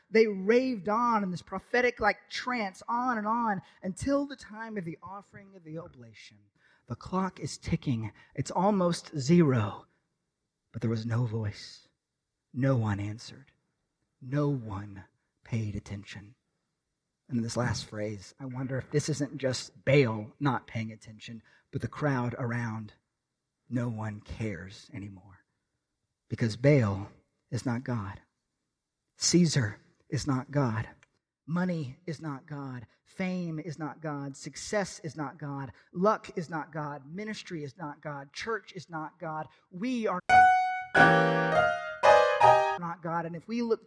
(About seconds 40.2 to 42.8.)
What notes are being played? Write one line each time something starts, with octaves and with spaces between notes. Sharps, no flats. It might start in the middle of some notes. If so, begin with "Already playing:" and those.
F#5
E3 A#3 C#4 G4 F#6 G#6
D#5 F5
B4 C5 D5 D#5 G#5
G4 D#5 G5 G#5 A#5